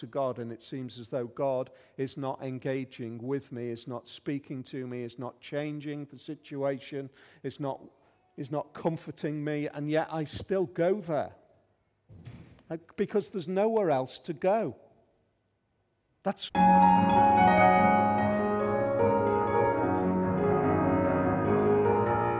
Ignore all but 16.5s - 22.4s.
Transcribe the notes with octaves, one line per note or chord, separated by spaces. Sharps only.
F#3 G#5
C#4
A#5
G#2
G#5
F#4
F#3 F#5
D#5
C#4 F#5
G#2
F#4
G#2 D#5
G#3
A#1 C#5
C#4
G#2 A#4
G#3
G#4
A#1
C#5
A#4
C#4
D#4
F#2 F#4
F#3
G#1
G#4
G#1
F#4
F#2 D#4
F#3 C#4
G#1 D#4
G#1 F#4
G#2 G#4
G#3
A#1 A#4
A#1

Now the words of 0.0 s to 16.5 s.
to God, and it seems as though God is not engaging with me, is not speaking to me, is not changing the situation, is not, is not comforting me, and yet I still go there because there's nowhere else to go. That's,